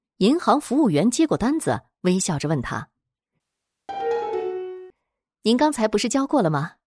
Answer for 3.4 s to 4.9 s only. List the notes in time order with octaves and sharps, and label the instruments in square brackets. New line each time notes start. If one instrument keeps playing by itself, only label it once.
[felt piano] G5
A#4
G#5
A4
F#4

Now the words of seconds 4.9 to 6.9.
：“您刚才不是交过了吗？